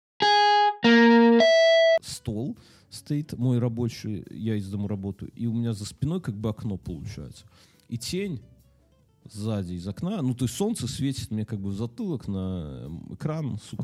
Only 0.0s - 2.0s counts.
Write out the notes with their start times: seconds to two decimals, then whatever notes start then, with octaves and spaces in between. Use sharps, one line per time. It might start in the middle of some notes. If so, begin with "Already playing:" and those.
0.22 G#4
0.84 A#3
1.40 E5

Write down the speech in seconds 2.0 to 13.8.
стол стоит, мой рабочий, я из дома работаю, и у меня за спиной как бы окно получается. И тень сзади из окна, ну, то есть солнце светит мне как бы в затылок на эм, экран, А сука.